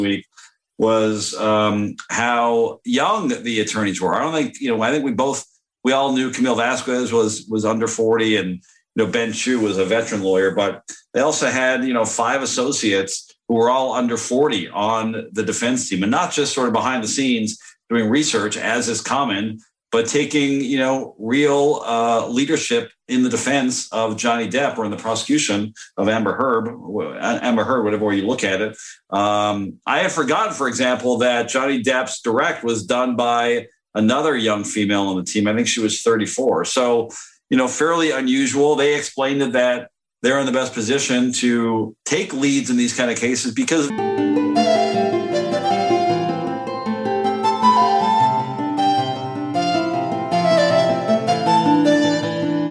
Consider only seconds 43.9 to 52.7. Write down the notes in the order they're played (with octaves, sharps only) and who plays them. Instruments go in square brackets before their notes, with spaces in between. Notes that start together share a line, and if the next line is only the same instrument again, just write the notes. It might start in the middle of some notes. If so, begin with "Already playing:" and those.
Already playing: [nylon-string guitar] A3
G4
D4
B4
[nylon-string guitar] A3 [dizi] F5
[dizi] E5
[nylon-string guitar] G4 [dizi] F5
[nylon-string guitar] G3
F4
[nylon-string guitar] E3 [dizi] D5
[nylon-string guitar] C4 [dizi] D5
[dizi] G5
[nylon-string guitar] G3 [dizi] F5
[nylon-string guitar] F4
E3
C4
C4
C5
A3
G4
[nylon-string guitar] C4 [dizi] G5
[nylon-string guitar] C5 [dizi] A5
[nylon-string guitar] A3 [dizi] B5
[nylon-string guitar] G4 [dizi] F5
[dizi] G5
[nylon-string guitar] G3 [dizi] A5
[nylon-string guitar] C3
C3
D4
[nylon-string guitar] G3 [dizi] G5
[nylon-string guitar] C3
C3
D4
[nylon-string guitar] F3 [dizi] F5
[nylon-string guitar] E4
C3
C4
[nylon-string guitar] F3 [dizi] F5
[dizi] E5
[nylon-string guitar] E4
[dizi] D5
[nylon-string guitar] C3 [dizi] E5
[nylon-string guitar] C4
[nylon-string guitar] A3 [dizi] E5
[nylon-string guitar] E3 [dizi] F5
[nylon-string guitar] E3 [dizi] A5
[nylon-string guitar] D4
[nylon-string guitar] A3 [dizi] D5
[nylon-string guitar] E3
E3
D4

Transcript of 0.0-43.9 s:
week was um, how young the attorneys were. I don't think you know. I think we both we all knew Camille Vasquez was was under forty, and you know Ben Chew was a veteran lawyer, but they also had you know five associates who were all under forty on the defense team, and not just sort of behind the scenes doing research as is common but taking you know real uh, leadership in the defense of Johnny Depp or in the prosecution of Amber Heard, Amber Heard, whatever way you look at it. Um, I had forgotten, for example, that Johnny Depp's direct was done by another young female on the team. I think she was 34. So, you know, fairly unusual. They explained that they're in the best position to take leads in these kind of cases because of